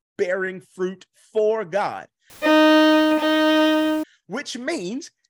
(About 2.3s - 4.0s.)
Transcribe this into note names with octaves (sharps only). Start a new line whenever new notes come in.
D#4
D#4